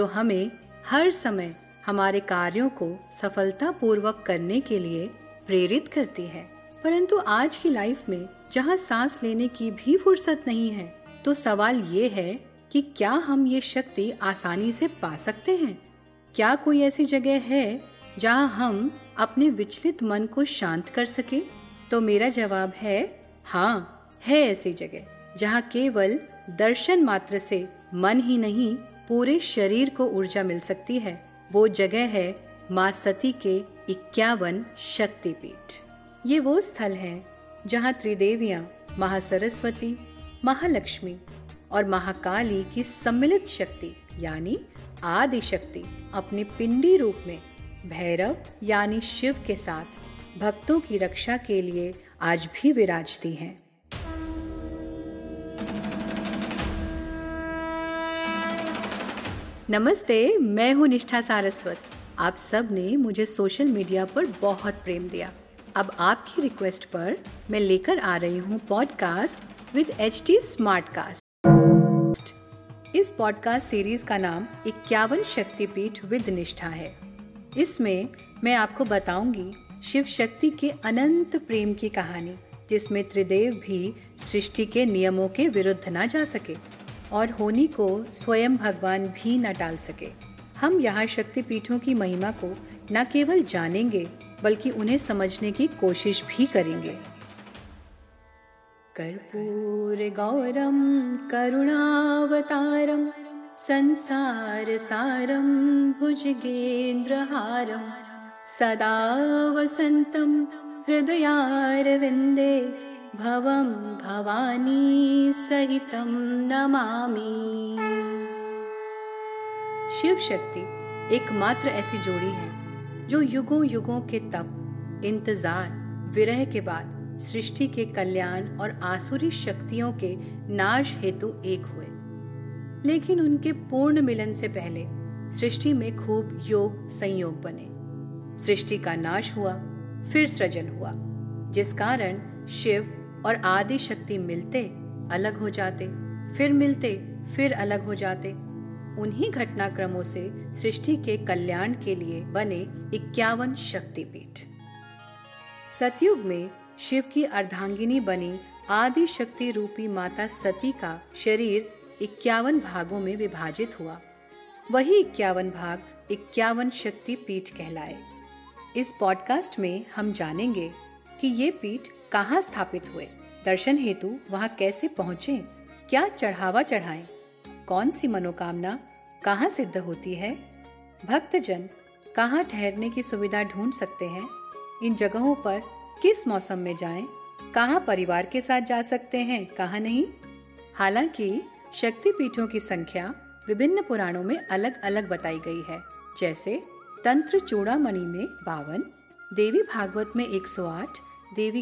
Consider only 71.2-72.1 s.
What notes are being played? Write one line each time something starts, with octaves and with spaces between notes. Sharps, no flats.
D3 E3 G#3 E4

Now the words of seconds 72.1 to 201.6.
इस पॉडकास्ट सीरीज़ का नाम इक्यावन शक्तिपीठ विद निष्ठा है। इसमें मैं आपको बताऊँगी शिव शक्ति के अनंत प्रेम की कहानी, जिसमें त्रिदेव भी सृष्टि के नियमों के विरुद्ध न जा सके और होनी को स्वयं भगवान भी न टाल सके। हम यहाँ शक्तिपीठों की महिमा को न केवल जानेंगे, बल्कि उन्हें समझने की कोशिश भी करेंगे। कर्पूर गौरम करुणावतारम संसार सारम भुजगेन्द्रहारम सदा वसंतम हृदयारविंदे भवम भवानी सहितम नमामि। शिव शक्ति एकमात्र ऐसी जोड़ी है, जो युगों युगों के तप, इंतज़ार, विरह के बाद सृष्टि के कल्याण और आसुरी शक्तियों के नाश हेतु एक हुए। लेकिन उनके पूर्ण मिलन से पहले सृष्टि में खूब योग संयोग बने। सृष्टि का नाश हुआ, फिर सृजन हुआ, जिस कारण शिव और आदि शक्ति मिलते अलग हो जाते, फिर मिलते, फिर अलग हो जाते। उन्हीं घटनाक्रमों से सृष्टि के कल्याण के लिए बने इक्यावन शक्तिपीठ। सतयुग में शिव की अर्धांगिनी बनी आदि शक्ति रूपी माता सती का शरीर इक्यावन भागों में विभाजित हुआ। वही इक्यावन भाग इक्यावन शक्ति पीठ कहलाए। इस पॉडकास्ट में हम जानेंगे कि ये पीठ कहाँ स्थापित हुए। दर्शन हेतु वहाँ कैसे पहुँचे? क्या चढ़ावा चढ़ाएँ? कौन सी मनोकामना कहाँ सिद्ध होती है? भक्तजन कहाँ ठहरने की सुविधा ढूंढ सकते हैं? इन जगहों पर किस मौसम में जाएँ, कहाँ परिवार के साथ जा सकते हैं कहाँ नहीं? हालाँकि शक्ति पीठों की संख्या विभिन्न पुराणों में अलग अलग बताई गई है जैसे तंत्र चूड़ामणि में बावन देवी भागवत में 108, देवी